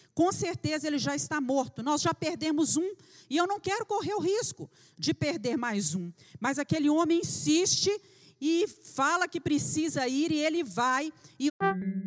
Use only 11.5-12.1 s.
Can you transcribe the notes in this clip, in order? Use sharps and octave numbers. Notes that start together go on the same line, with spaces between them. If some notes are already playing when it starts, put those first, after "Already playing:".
F3 G4
F#3
G3